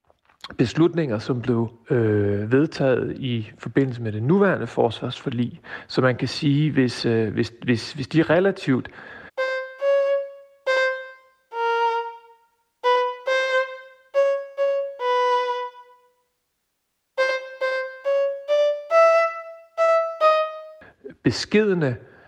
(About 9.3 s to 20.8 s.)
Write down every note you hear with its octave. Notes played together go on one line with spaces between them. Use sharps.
C5
C#5
C5
A#4
B4
C5
C#5
C#5
B4
C5
C5
C#5
D5
E5
E5
D#5